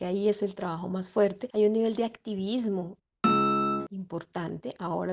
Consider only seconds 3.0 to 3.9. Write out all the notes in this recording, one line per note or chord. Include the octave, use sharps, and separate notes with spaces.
C#2 E6